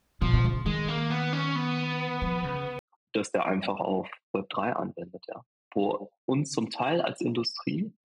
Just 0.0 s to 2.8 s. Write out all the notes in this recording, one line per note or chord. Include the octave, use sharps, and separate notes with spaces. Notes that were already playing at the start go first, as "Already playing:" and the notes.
B2 F3
B2
C#3
D#3 G#3
A#3
B3
C#4
B3
F3
C#3